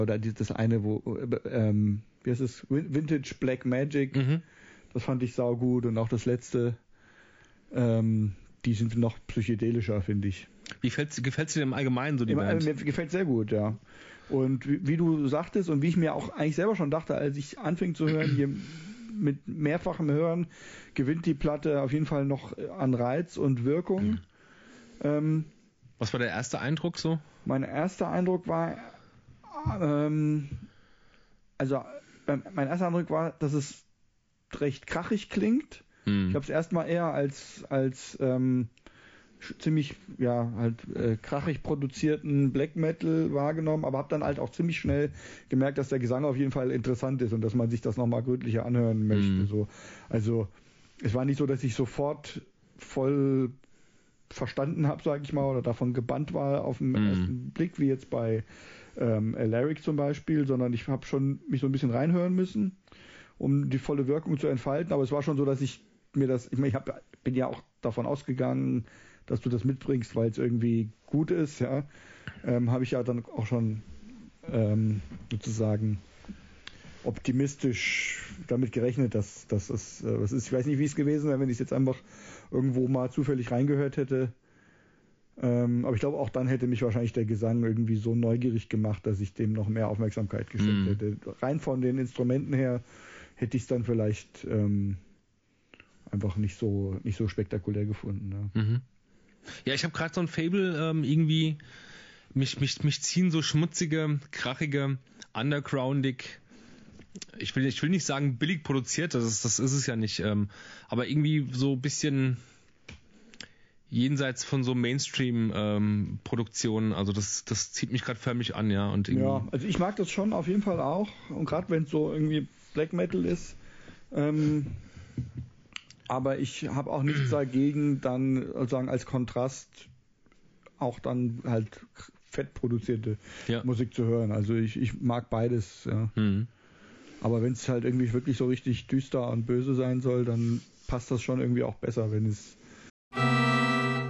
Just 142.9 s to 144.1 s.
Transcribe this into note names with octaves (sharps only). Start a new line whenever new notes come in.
C3 A#3 B3 G4 E5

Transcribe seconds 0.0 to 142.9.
Oder das eine, wo, äh, ähm, wie heißt es, Vintage Black Magic, mhm. das fand ich saugut und auch das letzte, ähm, die sind noch psychedelischer, finde ich. Wie gefällt es dir im Allgemeinen so die Band? Mir gefällt sehr gut, ja. Und wie, wie, du sagtest und wie ich mir auch eigentlich selber schon dachte, als ich anfing zu hören, hier mit mehrfachem Hören gewinnt die Platte auf jeden Fall noch an Reiz und Wirkung. Mhm. Ähm, Was war der erste Eindruck so? Mein erster Eindruck war, ähm, also äh, mein erster Eindruck war, dass es recht krachig klingt. Mhm. Ich habe es erstmal eher als als ähm, ziemlich ja halt äh, krachig produzierten Black Metal wahrgenommen, aber habe dann halt auch ziemlich schnell gemerkt, dass der Gesang auf jeden Fall interessant ist und dass man sich das nochmal gründlicher anhören möchte. Mhm. So, also es war nicht so, dass ich sofort voll verstanden habe, sage ich mal, oder davon gebannt war auf den mhm. ersten Blick, wie jetzt bei ähm, Alaric zum Beispiel, sondern ich habe schon mich so ein bisschen reinhören müssen, um die volle Wirkung zu entfalten. Aber es war schon so, dass ich mir das, ich meine, ich hab, bin ja auch davon ausgegangen, dass du das mitbringst, weil es irgendwie gut ist, ja, ähm, habe ich ja dann auch schon ähm, sozusagen optimistisch damit gerechnet, dass, dass es äh, was ist. Ich weiß nicht, wie es gewesen wäre, wenn ich es jetzt einfach irgendwo mal zufällig reingehört hätte. Ähm, aber ich glaube, auch dann hätte mich wahrscheinlich der Gesang irgendwie so neugierig gemacht, dass ich dem noch mehr Aufmerksamkeit geschenkt Mhm. hätte. Rein von den Instrumenten her hätte ich es dann vielleicht ähm, einfach nicht so nicht so spektakulär gefunden. Ne? Mhm. Ja, ich habe gerade so ein Fable ähm, irgendwie. Mich, mich, mich ziehen so schmutzige, krachige, undergroundig. Ich will, ich will nicht sagen billig produziert, das ist, das ist es ja nicht. Ähm, aber irgendwie so ein bisschen jenseits von so Mainstream-Produktionen. also das, das zieht mich gerade förmlich an, ja. Und Ja, also ich mag das schon auf jeden Fall auch. Und gerade wenn es so irgendwie Black Metal ist. Ähm, aber ich habe auch nichts dagegen, dann sozusagen als Kontrast auch dann halt fett produzierte Ja. Musik zu hören. Also ich, ich mag beides, ja. Hm. Aber wenn es halt irgendwie wirklich so richtig düster und böse sein soll, dann passt das schon irgendwie auch besser, wenn es,